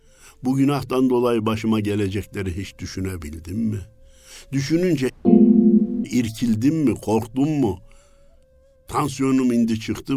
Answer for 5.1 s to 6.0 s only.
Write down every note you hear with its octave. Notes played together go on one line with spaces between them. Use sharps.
F#3 G#3 A3 B3 F4